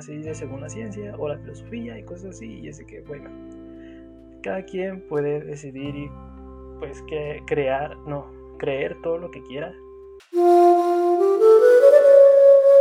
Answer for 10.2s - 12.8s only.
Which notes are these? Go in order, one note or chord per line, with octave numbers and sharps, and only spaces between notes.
F4
F4
G4
A4
B4
C#5
D5
C#5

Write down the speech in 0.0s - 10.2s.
así dice según la ciencia, o la filosofía, y cosas así, y es que, bueno, cada quien puede decidir y pues que crear, no, creer todo lo que quiera,